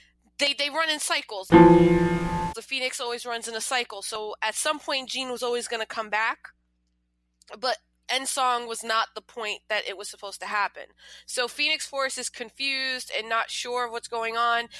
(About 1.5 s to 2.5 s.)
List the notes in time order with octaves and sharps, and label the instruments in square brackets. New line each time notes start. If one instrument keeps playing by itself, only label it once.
[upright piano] E3 F3